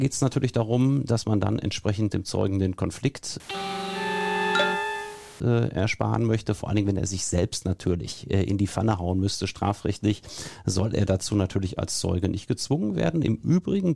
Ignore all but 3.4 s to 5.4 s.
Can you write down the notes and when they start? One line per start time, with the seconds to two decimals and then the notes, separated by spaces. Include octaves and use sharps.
3.50 F#3 G4
3.96 G#4 A5
4.55 D5 F6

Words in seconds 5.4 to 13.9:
äh, ersparen möchte, vor allen Dingen, wenn er sich selbst natürlich äh, in die Pfanne hauen müsste, strafrechtlich, soll er dazu natürlich als Zeuge nicht gezwungen werden. Im Übrigen